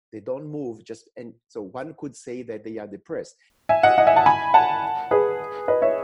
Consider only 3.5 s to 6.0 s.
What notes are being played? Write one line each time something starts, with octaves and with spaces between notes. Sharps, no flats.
E5 G#5
D#5 F#5
D#5 F#5
E5 G#5
F#5 A5
G#5 B5
F#5 A5
G#4 B4
B4 D#5
C#5 E5